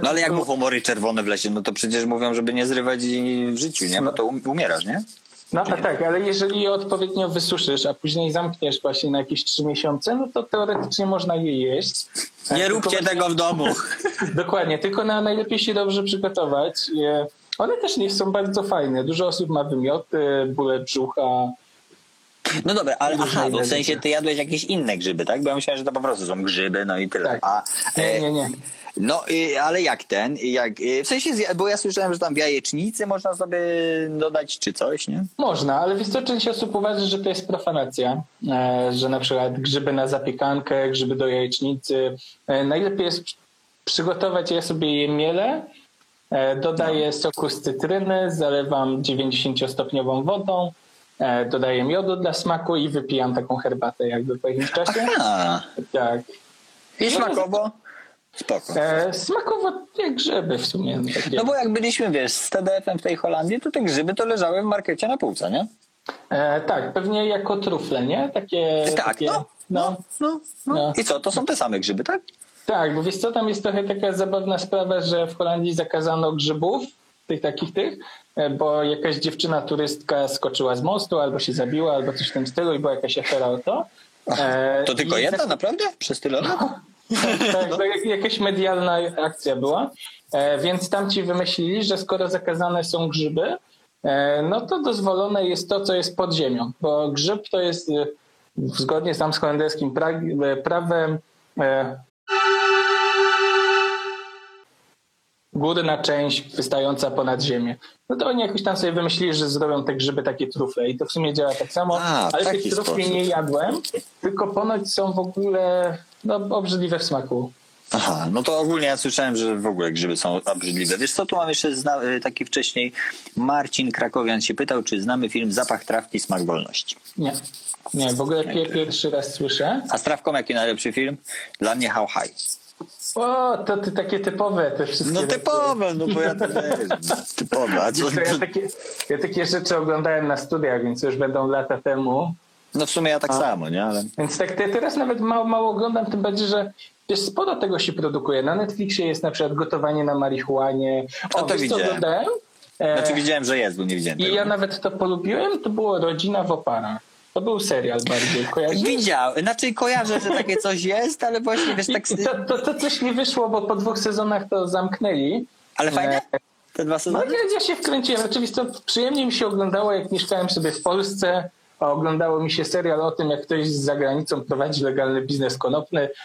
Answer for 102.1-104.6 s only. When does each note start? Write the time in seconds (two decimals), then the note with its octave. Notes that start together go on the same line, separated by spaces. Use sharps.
102.26 G4 A5 E6 F#6